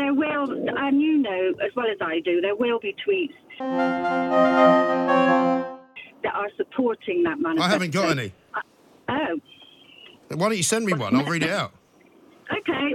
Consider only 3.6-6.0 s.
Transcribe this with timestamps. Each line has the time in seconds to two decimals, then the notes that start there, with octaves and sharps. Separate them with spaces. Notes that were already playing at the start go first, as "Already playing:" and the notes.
Already playing: C4
3.71 F3
3.79 F5
3.91 F3
4.04 F5
4.10 C4
4.30 C4 D#5
4.44 F5
4.49 F3
4.57 D#5
4.68 F3
4.88 C4
5.08 C4 C#5
5.27 F3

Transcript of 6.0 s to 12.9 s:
that are supporting that manifesto. I haven't got any. Oh, Why don't you send me one? I'll read it out. okay.